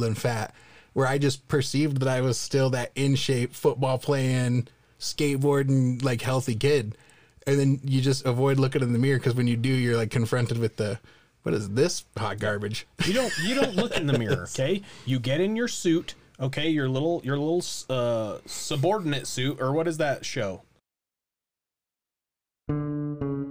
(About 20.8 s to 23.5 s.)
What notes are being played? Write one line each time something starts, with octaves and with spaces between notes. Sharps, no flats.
D3
C#3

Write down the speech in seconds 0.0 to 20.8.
and fat, where I just perceived that I was still that in shape, football playing, skateboarding, like healthy kid, and then you just avoid looking in the mirror because when you do, you're like confronted with the, what is this hot garbage? You don't you don't look in the mirror, okay? You get in your suit, okay? Your little your little uh, subordinate suit, or what is that show?